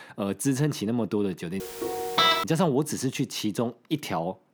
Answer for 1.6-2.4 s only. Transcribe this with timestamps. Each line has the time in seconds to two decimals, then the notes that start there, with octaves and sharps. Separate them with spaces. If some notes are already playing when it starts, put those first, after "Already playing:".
Already playing: F#4 A#4
1.81 F#4 A#4
2.19 E4